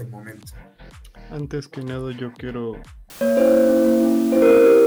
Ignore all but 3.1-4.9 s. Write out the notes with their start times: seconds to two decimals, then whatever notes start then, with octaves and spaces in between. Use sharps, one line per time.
3.21 A#3 C#5
3.37 C#4 E4 C5
3.52 A#3
3.69 C#4 E4
3.85 A#3
4.01 C#4 E4
4.16 A#3
4.32 C#4 E4 C5
4.42 A#4
4.48 C4
4.62 E4 G4 A#4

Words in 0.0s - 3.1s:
el momento? Antes que nada, yo quiero